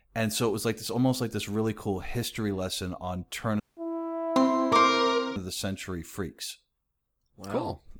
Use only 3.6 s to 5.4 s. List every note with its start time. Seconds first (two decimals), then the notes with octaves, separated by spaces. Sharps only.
3.80 E4
4.36 C4 C6
4.72 A#4 C5 D6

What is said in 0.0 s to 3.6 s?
and so it was like this, almost like this really cool history lesson on turn